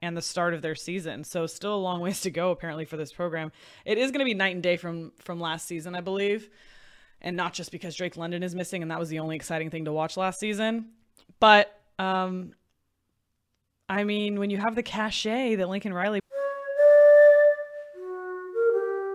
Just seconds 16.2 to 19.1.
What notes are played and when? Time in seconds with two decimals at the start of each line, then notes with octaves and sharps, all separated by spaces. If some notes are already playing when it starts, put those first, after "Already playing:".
16.32 C#5
16.75 D5
17.94 F#4
18.53 A#4
18.72 G4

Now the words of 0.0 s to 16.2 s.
and the start of their season. So still a long ways to go apparently for this program. It is going to be night and day from from last season, I believe. And not just because Drake London is missing and that was the only exciting thing to watch last season, but um I mean, when you have the cachet that Lincoln Riley